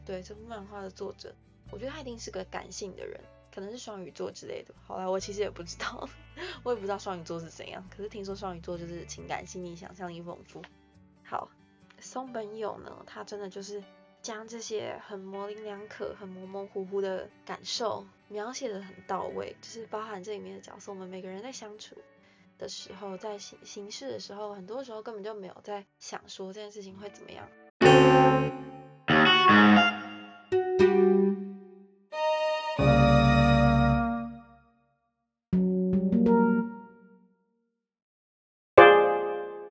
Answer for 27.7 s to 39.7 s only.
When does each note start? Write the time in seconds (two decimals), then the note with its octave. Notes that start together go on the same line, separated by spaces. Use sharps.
27.82 D2 C4 C#4 F#4 A4 G5
29.10 D#2
29.27 F#4
29.49 G#2
29.76 F5
30.52 F#4
30.79 G3 F#4 G4
32.13 D#5 A#5
32.79 C2 C#3 A#3 D5 D#6 A#6
35.53 F#3
35.93 G3
36.12 A#3
36.26 A#4
38.78 F4 G#4 C5 D5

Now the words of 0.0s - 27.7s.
对这部漫画的作者，我觉得他一定是个感性的人，可能是双鱼座之类的。好了，我其实也不知道，我也不知道双鱼座是怎样。可是听说双鱼座就是情感细腻、想象力丰富。好，松本友呢，他真的就是将这些很模棱两可、很模模糊糊的感受描写的很到位，就是包含这里面的角色，我们每个人在相处。的时候，在行行事的时候，很多时候根本就没有在想说这件事情会怎么样，